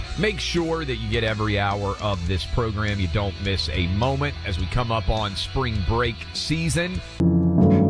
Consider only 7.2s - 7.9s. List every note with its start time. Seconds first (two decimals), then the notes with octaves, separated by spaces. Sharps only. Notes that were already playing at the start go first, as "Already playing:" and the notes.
Already playing: F2 C#3 E3
7.58 G2 D#3 F#3 A3 C#4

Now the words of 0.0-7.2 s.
make sure that you get every hour of this program. You don't miss a moment as we come up on spring break season.